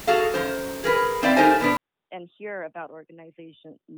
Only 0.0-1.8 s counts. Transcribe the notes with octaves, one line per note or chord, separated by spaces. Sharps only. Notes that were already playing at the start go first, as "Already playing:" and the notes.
F#4 G#4 A4 F5
F#2 C5
G#4 A#4 B4
G#2 C4 D5 E5 F5
A3 D#4 G4 A#4 C5 G#5
B2 B3 D4